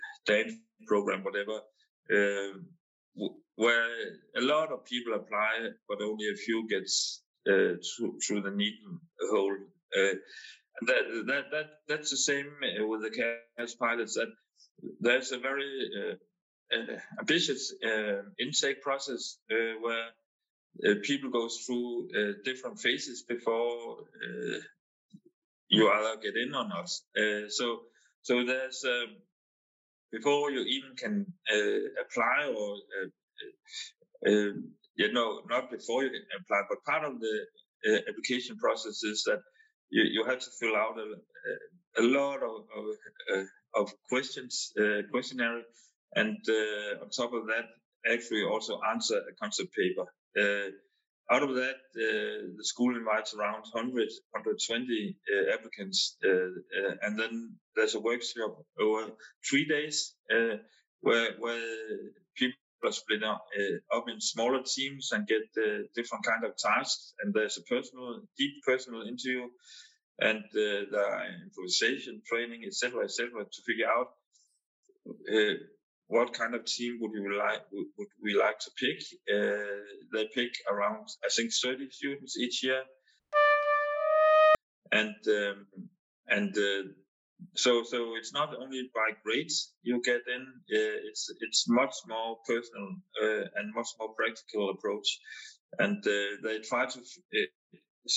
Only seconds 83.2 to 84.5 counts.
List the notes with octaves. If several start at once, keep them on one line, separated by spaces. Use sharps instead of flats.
D5
D5
D#5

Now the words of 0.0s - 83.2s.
dance program, whatever, uh, where a lot of people apply, but only a few gets uh, through, through the neat hole. And that, that that that's the same with the Kaospilots. That there's a very uh, ambitious uh, intake process uh, where people go through different phases before you either get in or not. so so there's um, before you even can apply or you know, not before you can apply, but part of the uh, application process is that you, you have to fill out a, a lot of of, uh, of questions, uh, questionnaire and uh, on top of that, actually also answer a concept paper. Out of that, the school invites around 100, 120 uh, applicants, and then there's a workshop over three days where where people are split up, up in smaller teams and get different kind of tasks. And there's a personal, deep personal interview, and there are improvisation training, etc., etc., to figure out what kind of team would you like would, would we like to pick? Uh, they pick around I think 30 students each year,